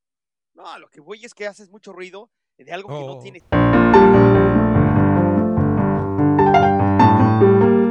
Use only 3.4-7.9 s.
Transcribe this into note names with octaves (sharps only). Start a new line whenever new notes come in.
A#1
A#2
G3 A5
A#1
A#1
A3
G1
G2
F3
A3
G1
G2
G2
D3
G3 A5
G5
F5
G2 G5
G2
A2 A5
A2
G3
A#3